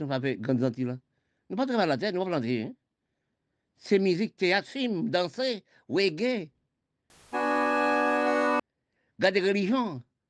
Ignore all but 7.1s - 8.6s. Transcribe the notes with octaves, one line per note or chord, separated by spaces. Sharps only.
B3 D4 F#4 G#5
F#5